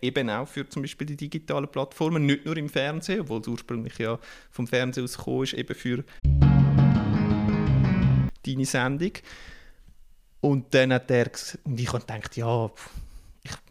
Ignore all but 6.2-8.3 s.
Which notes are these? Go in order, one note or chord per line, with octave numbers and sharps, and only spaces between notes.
C#2
C#3 F#3 A#3
C#2
C#3 F#3 A#3
G#2
D#3 G#3
G#2
D#3 G#3
C2
A#2 F#3
C2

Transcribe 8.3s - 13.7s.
deine Sendung. Und dann hat er und ich habe gedacht, ja, ich,